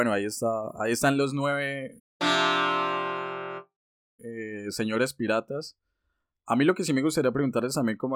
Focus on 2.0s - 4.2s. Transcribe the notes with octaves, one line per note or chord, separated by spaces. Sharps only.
C3 F3 D4